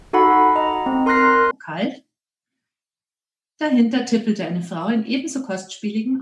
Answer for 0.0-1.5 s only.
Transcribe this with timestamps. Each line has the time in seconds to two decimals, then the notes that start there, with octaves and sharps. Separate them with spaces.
0.13 D#4 F#4 A4 F#5 B5
0.56 D#5 A#5
0.86 C4
1.06 A#4 C6 F6 F#6 A#6 C7